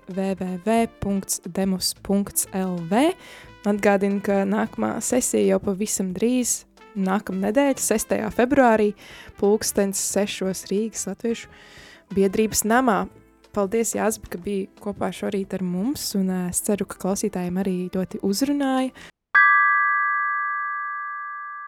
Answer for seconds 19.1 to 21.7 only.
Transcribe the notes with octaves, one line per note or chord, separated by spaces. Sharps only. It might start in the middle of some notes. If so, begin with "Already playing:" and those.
D6 G6 G#6 B6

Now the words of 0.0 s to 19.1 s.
www.demos.lv. Atgādinu, ka nākamā sesija jau pavisam drīz, nākamā nedēļa, 6. februārī, pulkstens 6. Rīgas Latviešu biedrības namā. Paldies, Jāsp, ka bija kopā šorīt ar mums, un uh, es ceru, ka klausītājiem arī ļoti uzrunāja